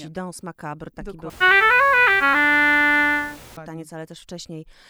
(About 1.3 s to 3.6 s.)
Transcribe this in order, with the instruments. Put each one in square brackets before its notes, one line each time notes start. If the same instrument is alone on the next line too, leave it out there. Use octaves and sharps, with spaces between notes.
[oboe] F#4
G4
A4
B4
C#5
B4
G4
C#4
D4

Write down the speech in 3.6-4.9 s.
był taniec, ale też wcześniej